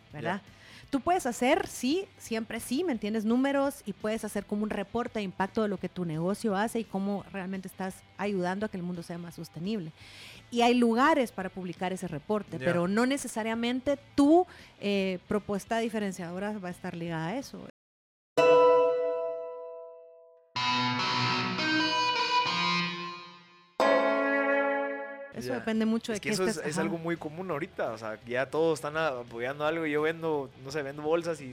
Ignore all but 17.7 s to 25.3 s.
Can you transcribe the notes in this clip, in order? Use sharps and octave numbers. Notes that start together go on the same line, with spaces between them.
B4 E5
B2
B2 F#3
D#4
B4
A#4 B4
F3
A3 C#4 C5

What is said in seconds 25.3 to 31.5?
Eso depende mucho de Es que qué eso es, estés- es algo muy común ahorita, o sea, ya todos están apoyando algo y yo vendo, no sé, vendo bolsas y